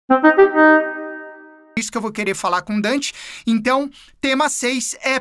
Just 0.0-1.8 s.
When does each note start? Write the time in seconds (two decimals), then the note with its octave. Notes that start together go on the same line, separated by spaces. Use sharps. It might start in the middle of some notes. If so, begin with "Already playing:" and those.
0.10 C4
0.24 D#4
0.38 G4
0.52 D#4